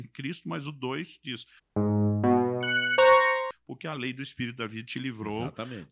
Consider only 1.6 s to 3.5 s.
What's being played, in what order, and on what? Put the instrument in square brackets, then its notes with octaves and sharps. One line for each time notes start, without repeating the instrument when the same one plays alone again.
[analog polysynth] G#2
B2
F#6 C#7
C5 A#5 C#6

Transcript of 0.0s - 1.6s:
Cristo, mas o 2 diz,